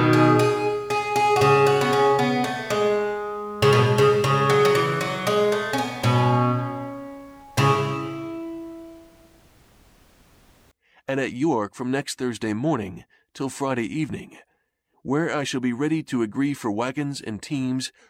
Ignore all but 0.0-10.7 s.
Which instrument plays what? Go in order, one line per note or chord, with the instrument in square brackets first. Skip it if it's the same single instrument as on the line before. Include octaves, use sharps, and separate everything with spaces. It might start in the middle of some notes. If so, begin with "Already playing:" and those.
Already playing: [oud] B2 D#3
[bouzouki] G#4
G#4
G#4
G#4
F#4
[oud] C#3 [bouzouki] G#4
[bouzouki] F#4
B3
C#4
B3
A3
G#3
[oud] C#3
B2
C#3
C#3
[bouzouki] F#3
F#3
E3
F#3
G#3
A3
C#4
B3
[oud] B2 [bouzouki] C#4
[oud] C#3 [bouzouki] E4